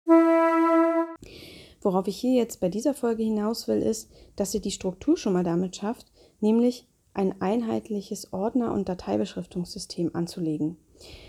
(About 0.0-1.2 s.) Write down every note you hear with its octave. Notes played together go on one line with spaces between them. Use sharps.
E4